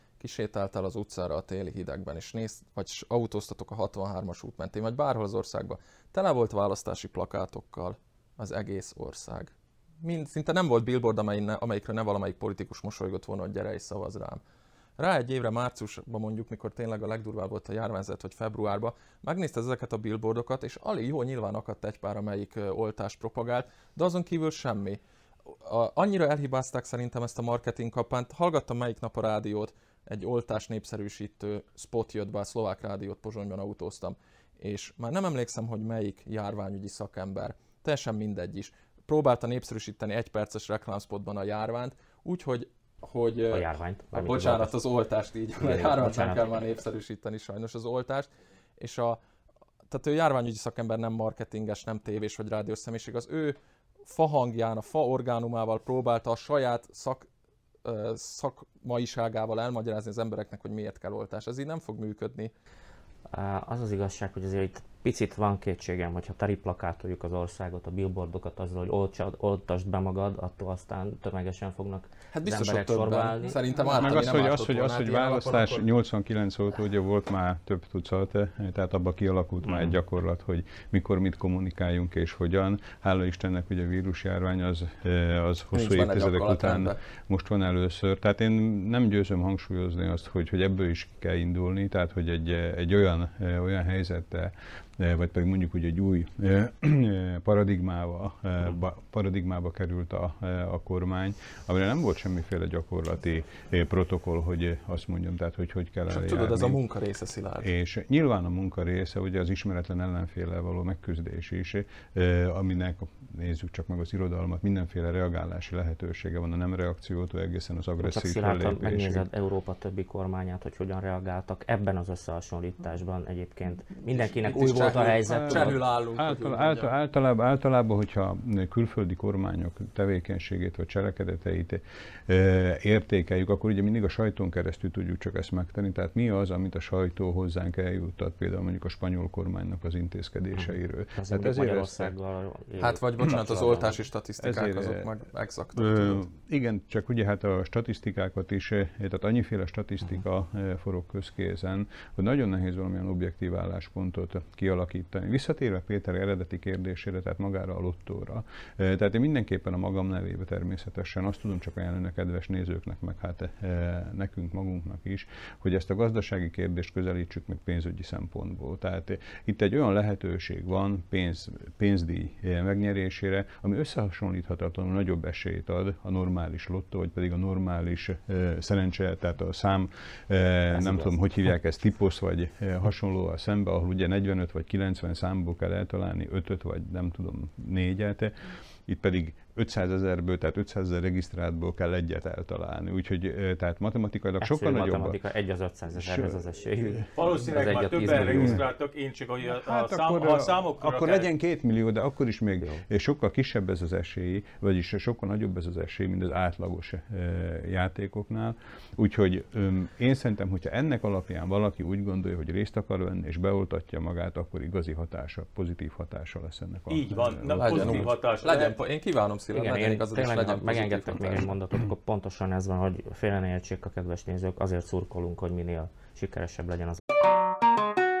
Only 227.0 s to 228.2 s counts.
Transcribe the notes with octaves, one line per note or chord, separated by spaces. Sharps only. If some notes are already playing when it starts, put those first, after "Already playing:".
D5
F#3
A#3
G#3
F#4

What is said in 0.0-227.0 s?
kisétáltál az utcára a téli hidegben, és néz, vagy autóztatok a 63-as út mentén, vagy bárhol az országban, tele volt választási plakátokkal az egész ország. Mind, szinte nem volt billboard, amelyikre ne valamelyik politikus mosolygott volna, hogy gyere és szavaz rám. Rá egy évre márciusban mondjuk, mikor tényleg a legdurvább volt a járványzat, vagy februárban, megnézte ezeket a billboardokat, és alig jó nyilván akadt egy pár, amelyik oltást propagált, de azon kívül semmi. A, annyira elhibázták szerintem ezt a marketing kampányt, hallgattam melyik nap a rádiót, egy oltás népszerűsítő spot jött be, a szlovák rádiót Pozsonyban autóztam, és már nem emlékszem, hogy melyik járványügyi szakember, teljesen mindegy is, próbálta népszerűsíteni egy perces reklámspotban a járványt, úgyhogy hogy... A járványt. A, bocsánat, az oltást így, igen, a járványt nem kell már népszerűsíteni sajnos az oltást. És a, tehát ő járványügyi szakember, nem marketinges, nem tévés vagy rádiós személyiség, az ő fahangján, a fa orgánumával próbálta a saját szak, szakmaiságával elmagyarázni az embereknek, hogy miért kell oltás. Ez így nem fog működni. Az az igazság, hogy azért itt picit van kétségem, hogyha teriplakátoljuk az országot, a billboardokat azzal, hogy oltsad, oltasd be magad, attól aztán tömegesen fognak hát biztos, hogy többen. Szerintem Meg az, hogy, az, hogy, az, hogy választás akkor... 89 óta ugye volt már több tucat, tehát abba kialakult mm. már egy mhm. gyakorlat, hogy mikor mit kommunikáljunk és hogyan. Hála Istennek ugye a vírusjárvány az, eh, az hosszú évtizedek után ember. most van először. Tehát én nem győzöm hangsúlyozni azt, hogy, hogy ebből is kell indulni, tehát hogy egy, egy olyan, eh, olyan helyzettel vagy pedig mondjuk úgy egy új paradigmába, paradigmába került a, a kormány, amire nem volt semmiféle gyakorlati protokoll, hogy azt mondjam, tehát hogy hogy kell eljárni. Tudod, ez a munka része, Szilárd. És nyilván a munka része, ugye az ismeretlen ellenféle való megküzdés is, aminek, nézzük csak meg az irodalmat, mindenféle reagálási lehetősége van, a nem reakciótól egészen az agresszív fellépésig. megnézed Európa többi kormányát, hogy hogyan reagáltak ebben az összehasonlításban egyébként. Mindenkinek új volt a helyzet. Cserül állunk. Által, által, általában, általában, hogyha külföldi kormányok tevékenységét vagy cselekedeteit e, értékeljük, akkor ugye mindig a sajtón keresztül tudjuk csak ezt megtenni. Tehát mi az, amit a sajtó hozzánk eljuttat, például mondjuk a spanyol kormánynak az intézkedéseiről. Ez hát ezért Hát vagy bocsánat, az oltási statisztikák ezért, azok meg exaktak. Igen, csak ugye hát a statisztikákat is, tehát annyiféle statisztika uh-huh. forog közkézen, hogy nagyon nehéz valamilyen objektív álláspontot kialakítani. Visszatérve Péter eredeti kérdésére, tehát magára a lottóra. Tehát én mindenképpen a magam nevébe természetesen azt tudom csak ajánlani a kedves nézőknek, meg hát nekünk magunknak is, hogy ezt a gazdasági kérdést közelítsük meg pénzügyi szempontból. Tehát itt egy olyan lehetőség van pénz, pénzdíj megnyerésére, ami összehasonlíthatatlanul nagyobb esélyt ad a normális lottó, vagy pedig a normális szerencse, tehát a szám, Ez nem igaz. tudom, hogy hívják ezt, tiposz, vagy hasonló a szembe, ahol ugye 45 vagy 90 számból kell eltalálni, 5 vagy nem tudom, 4-et, itt pedig 500 ezerből, tehát 500 ezer regisztráltból kell egyet eltalálni. Úgyhogy tehát matematikailag Egyszerű sokkal nagyobb. matematika, egy az 500 ezer, ez az esély. Valószínűleg az már többen regisztráltak, én csak hogy a, hát a, szám, akkor, a számokra Akkor kell... legyen két millió, de akkor is még Jó. sokkal kisebb ez az esély, vagyis sokkal nagyobb ez az esély, mint az átlagos játékoknál. Úgyhogy én szerintem, hogyha ennek alapján valaki úgy gondolja, hogy részt akar venni és beoltatja magát, akkor igazi hatása, pozitív hatása lesz ennek. Így van, na, pozitív hatása. Legyen, én kívánom szívem, Igen, legyen igazad, tényleg, legyen megengedtek még egy mondatot, akkor pontosan ez van, hogy félre ne a kedves nézők, azért szurkolunk, hogy minél sikeresebb legyen az